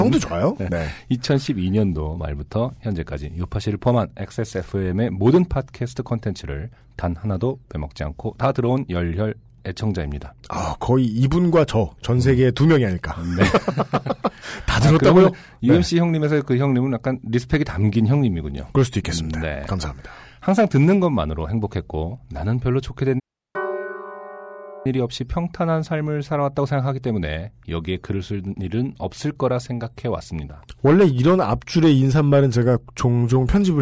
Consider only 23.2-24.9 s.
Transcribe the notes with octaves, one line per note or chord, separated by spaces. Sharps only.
G3 G#3 F#4